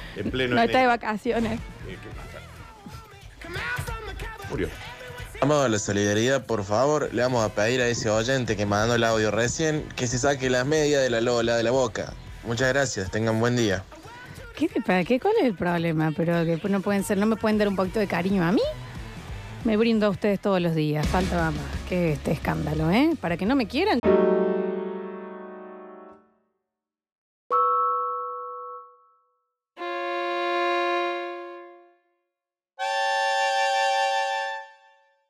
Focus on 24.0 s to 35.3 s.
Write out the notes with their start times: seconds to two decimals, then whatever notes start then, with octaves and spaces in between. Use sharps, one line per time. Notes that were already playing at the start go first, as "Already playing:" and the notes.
24.03 F#3 G3 A3 D#4
27.51 B4 C#6 E6
29.78 F4 C#5
32.80 C#5 G5 A5